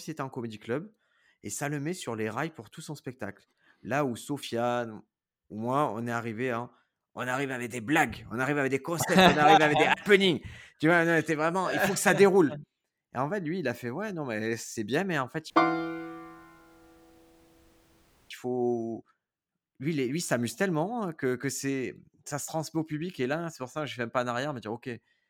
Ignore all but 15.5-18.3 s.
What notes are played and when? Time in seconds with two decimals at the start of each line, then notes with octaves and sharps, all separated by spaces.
15.56 E3 F5 F#5 C6 D6